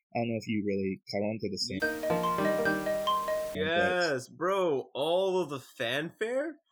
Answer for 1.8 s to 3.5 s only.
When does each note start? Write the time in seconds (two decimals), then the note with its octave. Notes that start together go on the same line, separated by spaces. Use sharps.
1.82 A#3 D#4 G6
2.03 D#5
2.10 F3 A#3
2.23 C6
2.38 D#3 G3
2.45 D#5
2.58 A#3
2.65 D#3 G3 G6
2.86 D#5
3.07 C6
3.28 D#5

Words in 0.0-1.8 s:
I don't know if you really caught on to the sound.